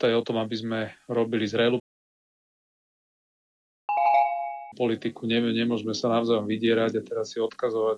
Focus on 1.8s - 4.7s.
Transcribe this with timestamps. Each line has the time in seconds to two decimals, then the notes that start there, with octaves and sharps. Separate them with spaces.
3.89 G#5
3.97 F5
4.06 G#5
4.14 F5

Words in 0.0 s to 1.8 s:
aj o tom, aby sme robili zrelú